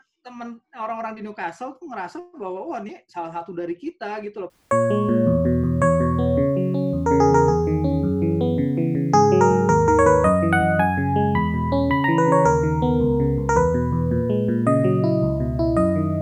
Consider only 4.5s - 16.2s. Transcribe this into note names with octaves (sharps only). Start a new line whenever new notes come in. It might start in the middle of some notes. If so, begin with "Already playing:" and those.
A#2 C#5
G#3
A#2
E2
B2
E2
E2 C#5
B2
B3
C#3
F#3
C#4
E2
A#4
C#3
G#4
E2
A#4
E2 G#4
D#3
C#4
F#2
E3
B3
C#3
E3
C#3
G#2 G#4
F#3
A#4
G#2
D#2 A#4
D#3 A#4
C#5
D#2 B4
F#2 D#5
E3
F#5
F#2
F#2 G#5
C#3
G#3
E2 B5
B2
C#4
C#3 B5
E3 A#5
B4
C#3 C#5
D#2 A#4
D#3
B3
C#2
C#3
C#2
A#4
E2 B4
B2
E2
A#2
G#3
A#2
C#3 D#5
F#3
E4
C#2
B2
E4
F#2 D#5
D#3